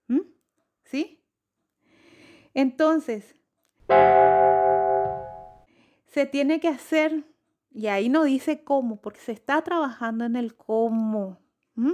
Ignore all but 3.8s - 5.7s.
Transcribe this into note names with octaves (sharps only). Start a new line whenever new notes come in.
G4 C5 E5 F#5 G#5